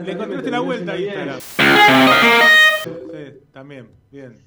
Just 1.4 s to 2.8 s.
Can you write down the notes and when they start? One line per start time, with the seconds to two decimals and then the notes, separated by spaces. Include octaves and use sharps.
1.60 C#2
1.75 G#4
1.88 C3
2.07 D#5 F5
2.22 A#3
2.41 D#5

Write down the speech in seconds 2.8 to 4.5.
Yo- Sí, también, bien.